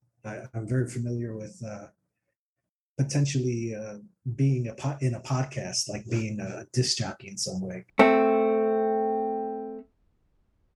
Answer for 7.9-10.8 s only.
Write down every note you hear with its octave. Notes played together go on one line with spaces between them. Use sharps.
A3 C4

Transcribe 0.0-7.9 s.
I, am very familiar with uh, potentially uh, being a po- in a podcast like being a disc jockey in some way